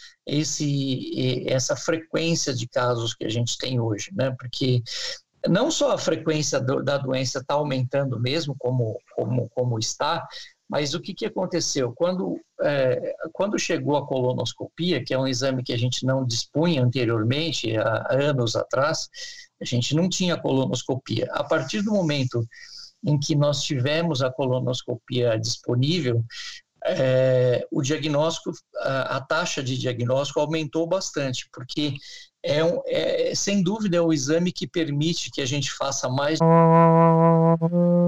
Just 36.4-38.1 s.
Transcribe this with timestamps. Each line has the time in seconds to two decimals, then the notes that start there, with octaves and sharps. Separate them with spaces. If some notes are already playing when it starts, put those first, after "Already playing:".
Already playing: E3
37.60 E3
37.70 F3